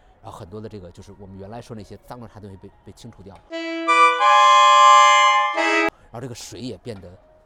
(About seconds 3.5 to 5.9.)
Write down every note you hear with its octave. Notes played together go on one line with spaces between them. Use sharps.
E4
B4 D6
D5 G#5 C6
D#4 E4 G#4